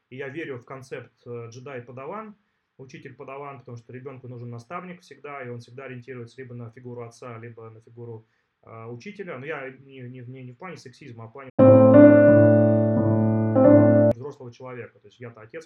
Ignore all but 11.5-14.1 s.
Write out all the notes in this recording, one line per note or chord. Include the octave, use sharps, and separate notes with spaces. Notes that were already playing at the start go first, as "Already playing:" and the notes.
A2 C4
D4
A2
A2
C4
A2 D4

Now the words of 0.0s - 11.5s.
и я верю в концепт джедай-подаван, учитель-подаван, потому что ребенку нужен наставник всегда, и он всегда ориентируется либо на фигуру отца, либо на фигуру э, учителя, но я не, не, не, в плане сексизма, а в плане